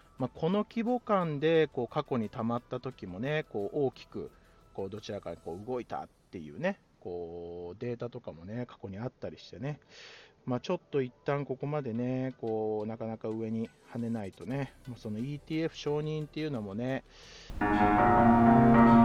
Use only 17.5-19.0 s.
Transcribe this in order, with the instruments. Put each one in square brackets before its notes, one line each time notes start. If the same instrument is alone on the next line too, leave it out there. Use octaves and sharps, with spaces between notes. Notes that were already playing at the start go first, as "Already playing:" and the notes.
[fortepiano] G#2
G#2
A#2
[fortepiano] A#2 [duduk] A#3
[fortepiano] C3
A#2